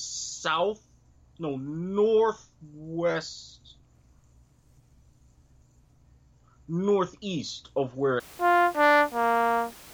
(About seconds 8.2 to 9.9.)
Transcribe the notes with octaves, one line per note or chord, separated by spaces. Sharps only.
F4
D4
A#3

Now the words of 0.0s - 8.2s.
south, no, northwest, northeast of where